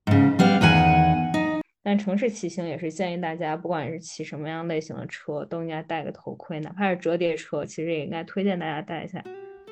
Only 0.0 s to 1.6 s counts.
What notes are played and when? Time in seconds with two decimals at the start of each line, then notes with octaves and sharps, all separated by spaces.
0.07 G#2 C#3
0.39 G3 B3 F5
0.61 E2 D#3 F#5 G#5
1.34 D#4